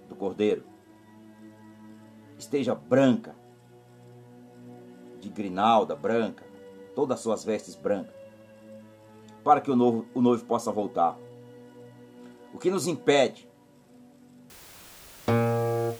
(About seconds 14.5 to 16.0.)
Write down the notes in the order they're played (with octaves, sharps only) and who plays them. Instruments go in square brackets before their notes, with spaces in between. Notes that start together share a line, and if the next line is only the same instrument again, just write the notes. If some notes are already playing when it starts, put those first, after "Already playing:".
[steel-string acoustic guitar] A#2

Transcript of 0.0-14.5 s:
do Cordeiro, esteja branca, de grinalda branca, todas as suas vestes brancas, para que o noivo, o noivo possa voltar. O que nos impede